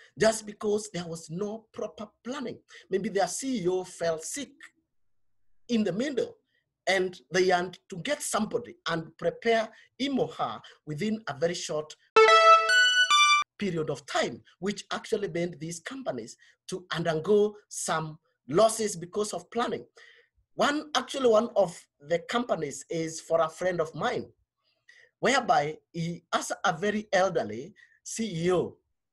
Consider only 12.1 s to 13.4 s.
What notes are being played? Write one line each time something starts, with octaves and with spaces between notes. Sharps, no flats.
A4
E5
F#6
D6